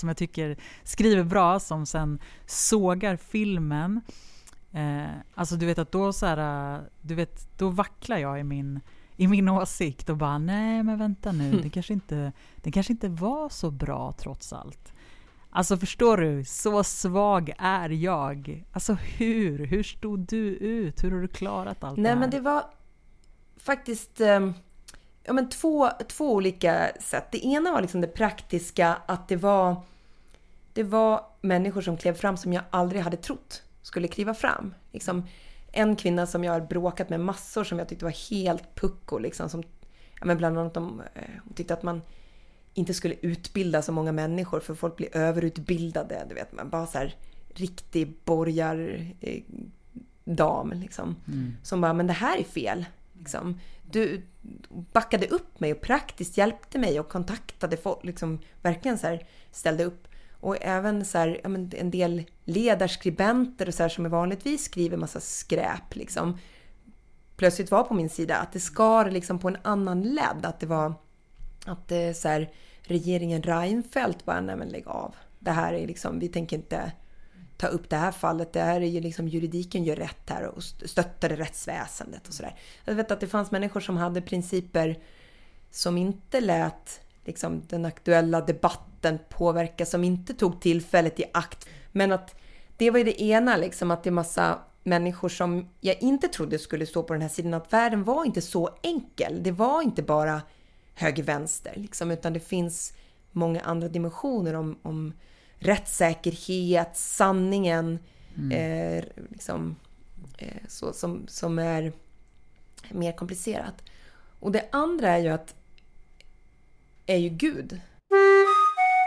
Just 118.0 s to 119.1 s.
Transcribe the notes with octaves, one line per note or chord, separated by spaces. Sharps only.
G4
D#6
F#5